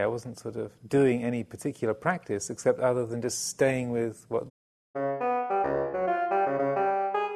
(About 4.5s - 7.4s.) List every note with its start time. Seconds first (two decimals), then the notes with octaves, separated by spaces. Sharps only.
4.95 C#3
5.20 B3
5.50 G3
5.64 C#2
5.93 F#3
6.07 F4
6.31 G3
6.46 C#3
6.59 C#3
6.76 G3
7.14 G#4